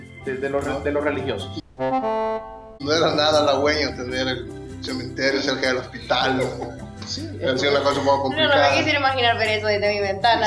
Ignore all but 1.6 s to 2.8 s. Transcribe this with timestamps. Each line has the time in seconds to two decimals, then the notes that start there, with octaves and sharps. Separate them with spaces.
1.79 C3
1.91 C4
2.02 A3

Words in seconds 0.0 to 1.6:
de, de, los, de los religiosos.